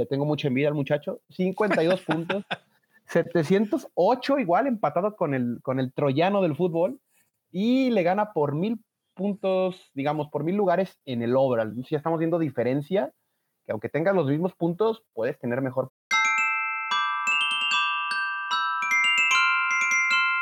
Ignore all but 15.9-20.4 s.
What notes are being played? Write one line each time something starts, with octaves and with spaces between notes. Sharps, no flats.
A5 E6 G6 C7
D7
E7
B5 D6 G6
E7
F7
G7
G7
F7
B5 D6 G6 E7
G6
B5 E6 G6
D7
C7
F7
E7
C6 F6 D7
C7
D7
C7
C6 F6 E7